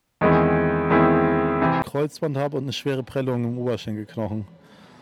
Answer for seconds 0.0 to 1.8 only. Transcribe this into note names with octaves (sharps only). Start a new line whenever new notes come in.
E2 D#3 G#3 C4 E4
E2 D#3 G#3 C4 E4
C3 E3 C4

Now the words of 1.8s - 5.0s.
Kreuzband habe und eine schwere Prellung im Oberschenkelknochen